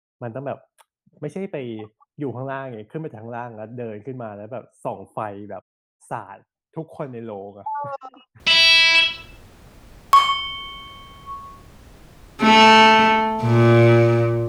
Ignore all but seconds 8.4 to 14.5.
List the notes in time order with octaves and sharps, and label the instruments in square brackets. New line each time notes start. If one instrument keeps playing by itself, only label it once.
[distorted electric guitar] E4
[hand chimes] C#6
[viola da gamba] A3
A#2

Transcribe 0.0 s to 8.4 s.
มันต้องแบบไม่ใช่ไปอยู่ข้างล่างไงขึ้นไปจากข้างล่างแล้วเดินขึ้นมาแล้วแบบส่องไฟแบบสาดทุกคนในโรงอะ